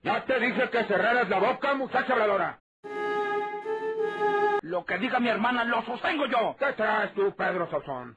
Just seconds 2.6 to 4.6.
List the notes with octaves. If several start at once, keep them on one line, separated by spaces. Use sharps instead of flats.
G#4
A4
G#4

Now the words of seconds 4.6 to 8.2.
Lo que diga mi hermana lo sostengo yo. ¿Qué traes tú, Pedro Sazón?